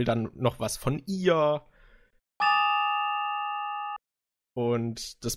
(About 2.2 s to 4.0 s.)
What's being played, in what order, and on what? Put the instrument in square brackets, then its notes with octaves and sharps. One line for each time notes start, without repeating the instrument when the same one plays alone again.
[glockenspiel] G#5 D6 D#6 A6 E7 F7